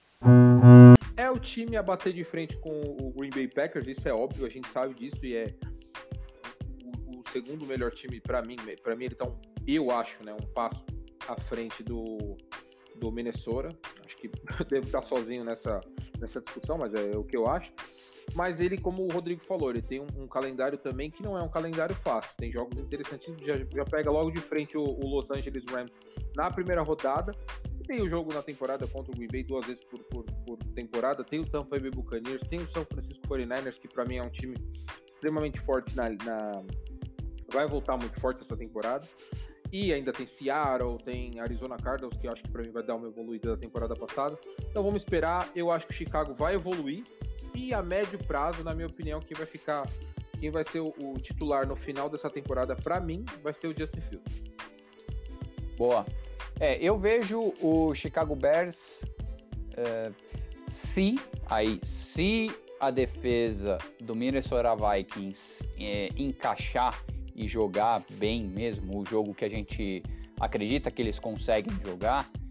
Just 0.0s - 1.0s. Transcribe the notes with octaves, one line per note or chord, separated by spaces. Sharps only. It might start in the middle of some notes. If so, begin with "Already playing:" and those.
B2
B2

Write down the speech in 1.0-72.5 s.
é o time a bater de frente com o Green Bay Packers, isso é óbvio, a gente sabe disso e é o, o segundo melhor time para mim. Para mim ele tá um, eu acho, né, um passo à frente do do Minnesota. Que devo estar sozinho nessa nessa discussão, mas é o que eu acho. Mas ele, como o Rodrigo falou, ele tem um, um, calendário também que não é um calendário fácil. Tem jogos interessantes, já, já pega logo de frente o, o Los Angeles Rams na primeira rodada tem o jogo na temporada contra o Green Bay duas vezes por, por, por temporada, tem o Tampa Bay Buccaneers, tem o São Francisco 49ers, que para mim é um time extremamente forte na, na, vai voltar muito forte essa temporada. E ainda tem Seattle, tem Arizona Cardinals, que eu acho que para mim vai dar uma evoluída da temporada passada. Então vamos esperar. Eu acho que o Chicago vai evoluir. E a médio prazo, na minha opinião, quem vai ficar, quem vai ser o, o titular no final dessa temporada, para mim, vai ser o Justin Fields. Boa. É, eu vejo o Chicago Bears é, se aí se a defesa do Minnesota Vikings é, encaixar e jogar bem mesmo o jogo que a gente acredita que eles conseguem jogar,